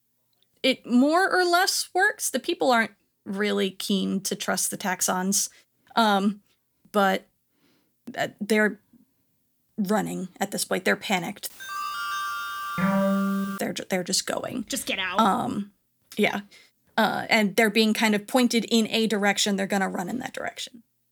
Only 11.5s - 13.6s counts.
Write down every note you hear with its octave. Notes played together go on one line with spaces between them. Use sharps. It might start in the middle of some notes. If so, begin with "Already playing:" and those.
G6
D6
D#6
F6
G6
F3
G3